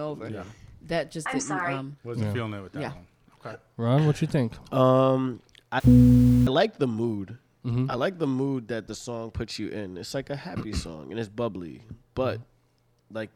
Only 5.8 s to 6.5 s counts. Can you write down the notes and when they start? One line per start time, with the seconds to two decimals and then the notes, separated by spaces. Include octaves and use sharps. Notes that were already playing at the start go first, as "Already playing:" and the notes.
5.84 C2 B2 B3